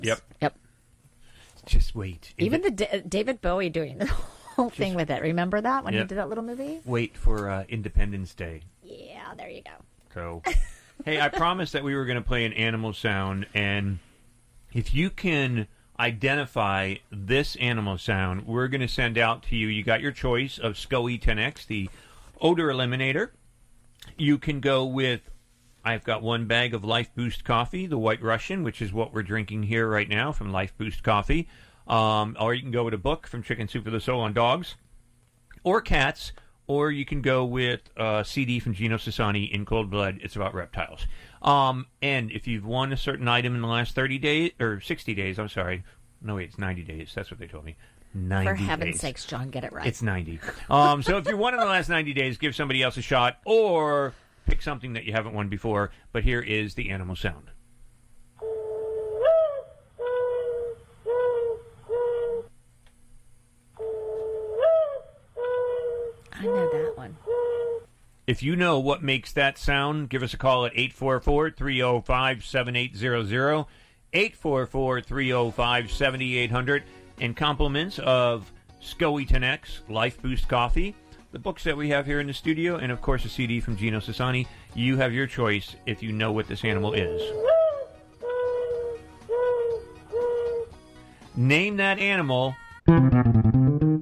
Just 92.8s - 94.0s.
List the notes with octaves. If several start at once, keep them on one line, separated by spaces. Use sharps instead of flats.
E3
C3
B2
A#2
A2
A2
C3
D3
D#3